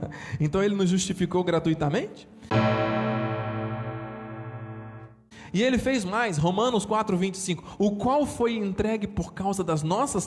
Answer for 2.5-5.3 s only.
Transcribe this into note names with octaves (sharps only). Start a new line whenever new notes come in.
B1 A2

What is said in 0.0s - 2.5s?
então ele nos justificou gratuitamente?